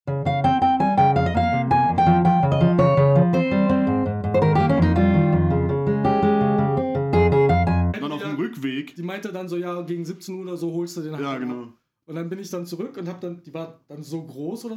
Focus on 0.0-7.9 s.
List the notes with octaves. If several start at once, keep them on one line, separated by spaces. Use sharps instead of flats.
C#3
C#3 F5
C4 G5
C4 G5
G3 G#5
C#3 G5
F2 F5
D#5
A#3 F5
C3
A#3 G#5
F2
G5
F3
F3 G5
C#3
D#5
F3
C#3 C#5
C#3
F3
C4 C5
G3
C4
G#2
G#2
G#2
C5
D#3 A#4
G4
A#3
C#4
F2 D#4
G3 F4
D#3
F2
C#3
C#3
G#3
C#4 G4
G#3
C#3
C#3
C4
C#3
F2 G#4
C#3 G#4
F2 F5
F2 G#5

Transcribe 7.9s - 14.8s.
Waren auf dem Rückweg. Die meinte dann so, ja, gegen 17 Uhr oder so holst du den halt Ja, ab. genau. Und dann bin ich dann zurück und hab dann, die war dann so groß oder